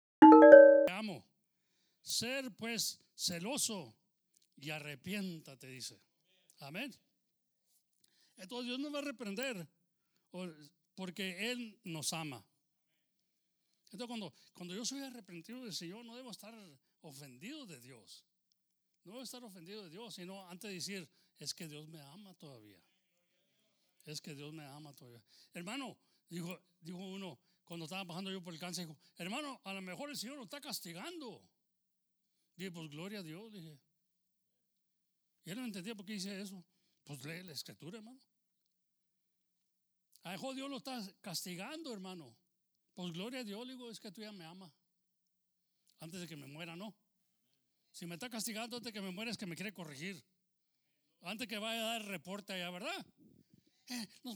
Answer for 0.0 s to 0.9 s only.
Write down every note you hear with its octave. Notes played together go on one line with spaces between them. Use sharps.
D#4
A#4
D5
C#5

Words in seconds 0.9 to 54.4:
amo. Ser pues celoso y arrepiéntate, dice. Amén. Entonces Dios nos va a reprender porque Él nos ama. Entonces, cuando, cuando yo soy arrepentido del Señor, no debo estar ofendido de Dios. No debo estar ofendido de Dios, sino antes de decir, es que Dios me ama todavía. Es que Dios me ama todavía. Hermano, dijo, dijo uno, cuando estaba bajando yo por el cáncer, dijo, hermano, a lo mejor el Señor lo está castigando. Dije, pues gloria a Dios, dije. Y él no entendía por qué dice eso. Pues lee la escritura, hermano. A mejor Dios lo está castigando, hermano. Pues gloria a Dios, digo, es que tú ya me ama. Antes de que me muera, no. Si me está castigando antes de que me muera es que me quiere corregir. Antes que vaya a dar reporte allá, ¿verdad? Eh, nos